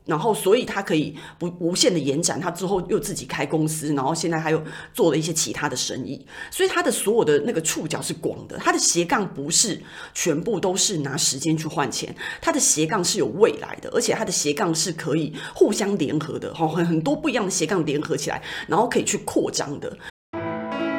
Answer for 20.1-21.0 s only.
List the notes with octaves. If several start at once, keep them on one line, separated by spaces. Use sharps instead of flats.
A2 E3 E4
C#4
E4